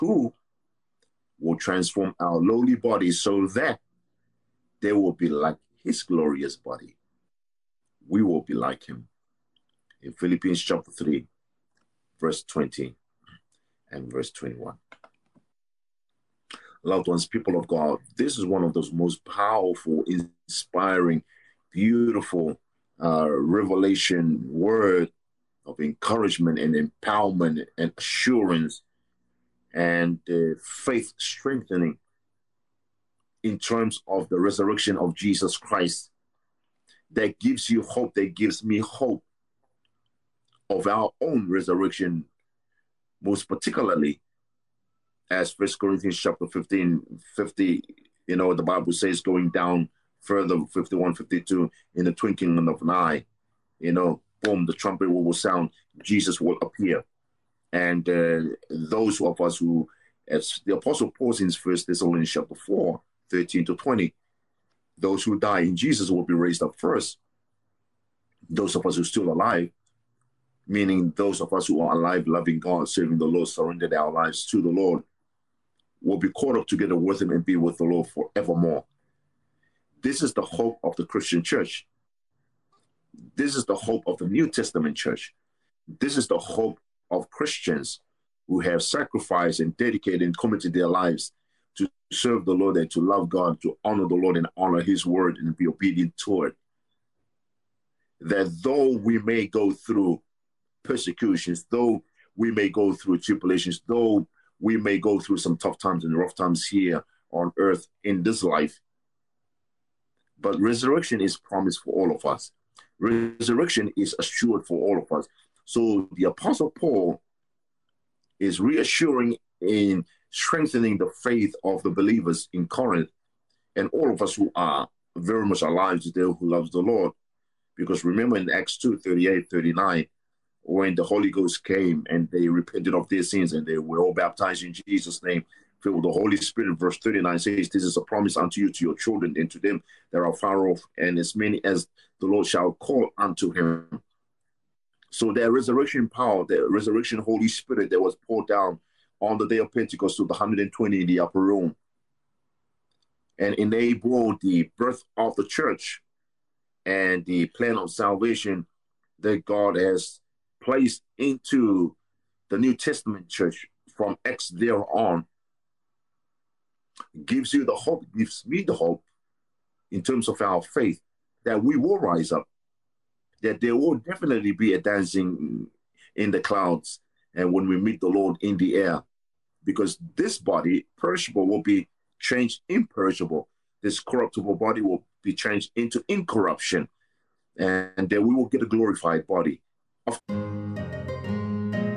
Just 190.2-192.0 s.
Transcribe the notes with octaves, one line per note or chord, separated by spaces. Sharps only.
G#2 D#3 G#3 C5
F2 C3 D#5
D#5
C5
G#2 G#3 A#4
A#2 F3 G#3 D#5